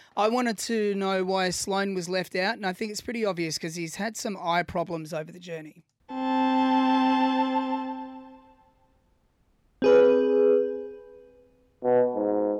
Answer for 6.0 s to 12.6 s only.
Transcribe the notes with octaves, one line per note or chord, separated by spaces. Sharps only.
C4 A5
C4 G#4 B4
B2
G#2